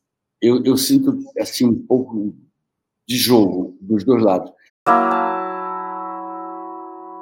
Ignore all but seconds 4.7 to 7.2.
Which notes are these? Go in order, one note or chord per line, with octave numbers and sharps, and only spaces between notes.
F#3 A#3 E4
A5